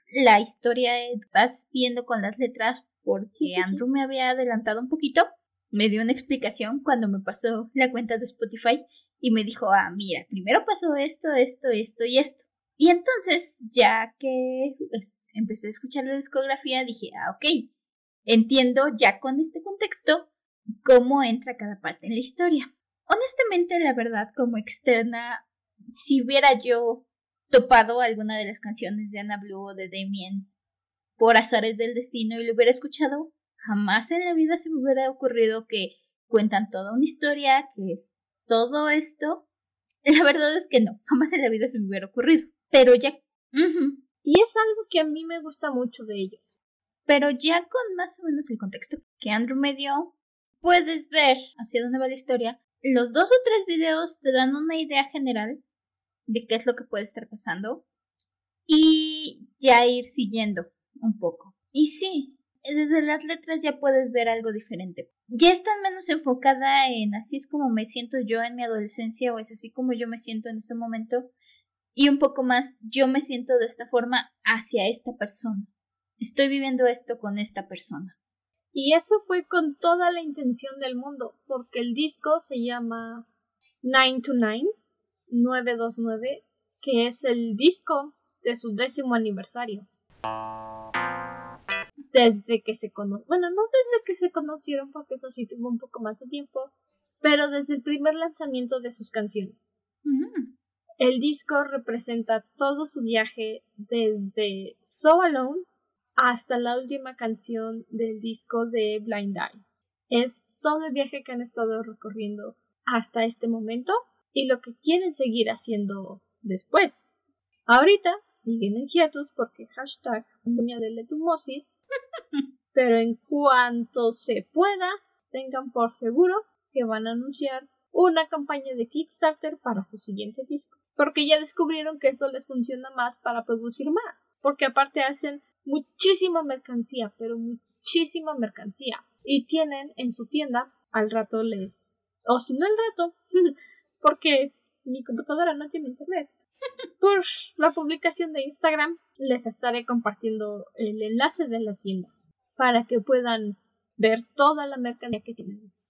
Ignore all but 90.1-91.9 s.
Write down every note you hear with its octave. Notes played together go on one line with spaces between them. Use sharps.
A2
A#2 F3 B3 C4
G3 B4 E5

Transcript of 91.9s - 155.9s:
Desde que se conocieron, bueno, no desde que se conocieron, porque eso sí tuvo un poco más de tiempo, pero desde el primer lanzamiento de sus canciones. El disco representa todo su viaje desde So Alone hasta la última canción del disco de Blind Eye. Es todo el viaje que han estado recorriendo hasta este momento y lo que quieren seguir haciendo después. Ahorita siguen en hiatus porque hashtag pandemia de letumosis, pero en cuanto se pueda, tengan por seguro que van a anunciar una campaña de Kickstarter para su siguiente disco. Porque ya descubrieron que eso les funciona más para producir más. Porque aparte hacen muchísima mercancía, pero muchísima mercancía. Y tienen en su tienda, al rato les... o si no al rato, porque mi computadora no tiene internet. Por la publicación de Instagram les estaré compartiendo el enlace de la tienda para que puedan ver toda la mercancía que tienen,